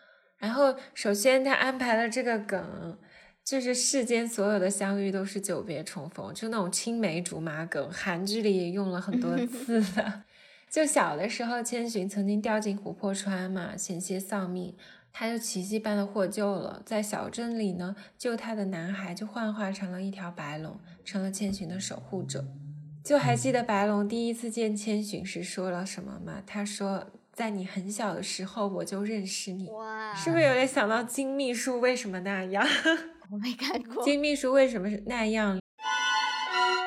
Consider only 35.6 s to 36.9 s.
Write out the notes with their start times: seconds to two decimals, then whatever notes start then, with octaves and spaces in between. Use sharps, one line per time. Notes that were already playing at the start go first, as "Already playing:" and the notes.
35.83 A5 B5 C6 F#6
36.48 F#4 F#5 B5 F6